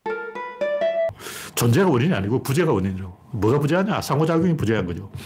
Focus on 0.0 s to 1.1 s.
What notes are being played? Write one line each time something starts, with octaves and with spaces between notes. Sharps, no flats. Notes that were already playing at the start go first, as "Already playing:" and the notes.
A4
A#4
B4
D5
E5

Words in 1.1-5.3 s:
존재가 원인이 아니고 부재가 원인이라고. 뭐가 부재하냐? 상호작용이 부재한 거죠.